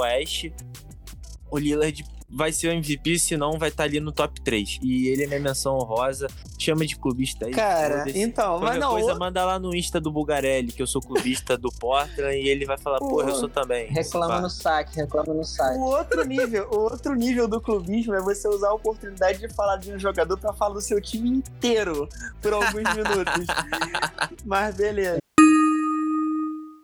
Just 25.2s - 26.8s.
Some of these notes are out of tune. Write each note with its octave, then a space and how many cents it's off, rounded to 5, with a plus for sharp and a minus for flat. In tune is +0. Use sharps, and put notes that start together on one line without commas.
D#4 +0 D#6 -10